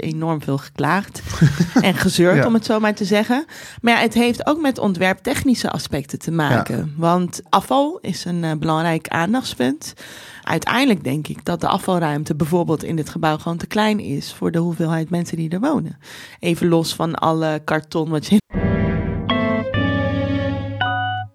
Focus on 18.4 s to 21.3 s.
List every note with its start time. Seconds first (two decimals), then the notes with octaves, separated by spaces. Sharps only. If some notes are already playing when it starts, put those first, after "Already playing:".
18.54 D#1 G#1 F#2 A2 E3 G3
19.30 A3 B3 C5 E5 C#6
19.74 F1 B1 G#2 C#4 D5 D#7
20.81 F#5 B5 D#6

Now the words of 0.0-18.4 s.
enorm veel geklaagd en gezeurd, ja. om het zo maar te zeggen. Maar ja, het heeft ook met ontwerptechnische aspecten te maken. Ja. Want afval is een uh, belangrijk aandachtspunt. Uiteindelijk denk ik dat de afvalruimte bijvoorbeeld in dit gebouw gewoon te klein is voor de hoeveelheid mensen die er wonen. Even los van alle karton wat je in